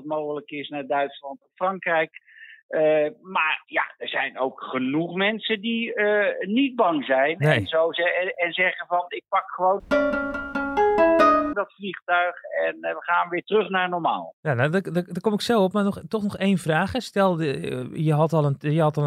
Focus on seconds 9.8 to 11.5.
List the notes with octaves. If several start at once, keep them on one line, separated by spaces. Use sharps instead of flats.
C#4 D5
C#4
C#4
C#4
G#4
E4
D4 D#5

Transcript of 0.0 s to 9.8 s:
mogelijk is, naar Duitsland of Frankrijk. Uh, maar ja, er zijn ook genoeg mensen die uh, niet bang zijn. En, zo ze en, zeggen van ik pak gewoon